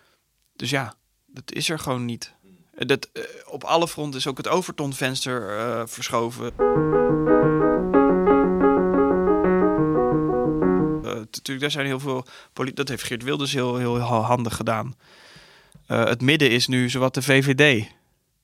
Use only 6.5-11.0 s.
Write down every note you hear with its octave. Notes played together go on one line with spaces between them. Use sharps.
B3 G#4
D#3
B3 G#4
D#3
B3 D#4 G#4
D#3
B3 D#4 G#4
F#3
C#4 G#4
F#3
C#4 G#4
F#3
C#4 G#4
F#3
C#4 G#4
F#3
D#4 G#4
F#3
D#4 G#4
D#3
B3 F#4
D#3
B3 F#4
D#3
F#3 C#4
D#3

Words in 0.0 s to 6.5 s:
Dus ja, dat is er gewoon niet. Dat, eh, op alle fronten is ook het Overtonvenster eh verschoven.